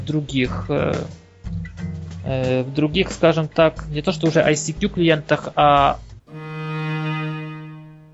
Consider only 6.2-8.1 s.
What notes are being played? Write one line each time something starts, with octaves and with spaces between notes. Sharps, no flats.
D#3